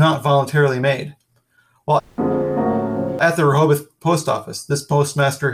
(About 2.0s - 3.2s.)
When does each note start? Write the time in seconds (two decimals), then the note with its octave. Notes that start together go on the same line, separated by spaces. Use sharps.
2.18 F2 D3 F3 G#3 C4
2.56 A2 F#3 A#3 C#4 F#4
2.95 C#3 F3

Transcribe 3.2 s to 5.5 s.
at the Rehoboth post office, this postmaster